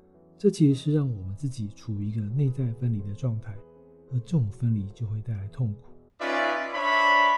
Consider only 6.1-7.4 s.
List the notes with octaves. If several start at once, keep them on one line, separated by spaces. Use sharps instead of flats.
C#4 D#4 F4 B4 D5 E5
D4 C5 C#5 E5 B5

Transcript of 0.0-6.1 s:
这其实是让我们自己处于一个内在分离的状态，而这种分离就会带来痛苦